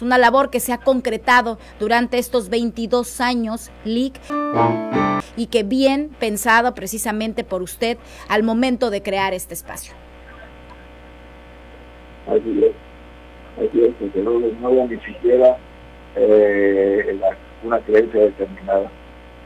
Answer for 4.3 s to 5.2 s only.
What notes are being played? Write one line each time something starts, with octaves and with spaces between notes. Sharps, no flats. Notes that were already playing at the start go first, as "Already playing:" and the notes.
Already playing: D4
A#2 A3 E4 A4
C3 G3 D4 A4